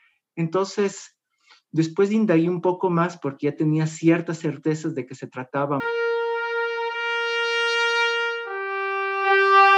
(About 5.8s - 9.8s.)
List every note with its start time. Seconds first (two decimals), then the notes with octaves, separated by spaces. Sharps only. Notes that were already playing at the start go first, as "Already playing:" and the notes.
Already playing: A#4
6.91 A#4
8.46 G4
9.24 G4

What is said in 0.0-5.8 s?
Entonces, después de indagué un poco más porque ya tenía ciertas certezas de que se trataba